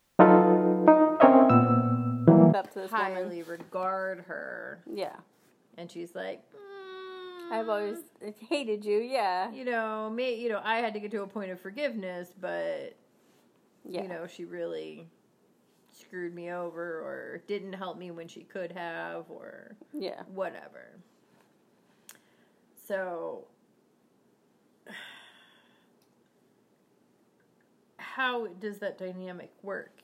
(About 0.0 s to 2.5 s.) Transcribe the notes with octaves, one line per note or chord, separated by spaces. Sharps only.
F#3 D#4 F4 F#4 A4 B4
D#4
C4 C#4 A#4 C#5 D#5 E5
A#2 B3 E6
E3 F#3 G3 A#3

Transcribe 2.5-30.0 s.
up to this highly woman. regard her, Yeah. and she's like, mm, I've always hated you. Yeah. you know, me, you know, I had to get to a point of forgiveness, but Yeah. you know, she really screwed me over or didn't help me when she could have or Yeah. whatever. So how does that dynamic work?